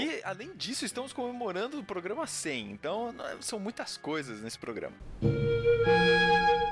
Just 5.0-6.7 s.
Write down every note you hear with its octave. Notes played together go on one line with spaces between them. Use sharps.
C#2 A2 A#4
F3 G#5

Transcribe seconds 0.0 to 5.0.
E além disso, estamos comemorando o programa 100. Então, não- são muitas coisas nesse programa.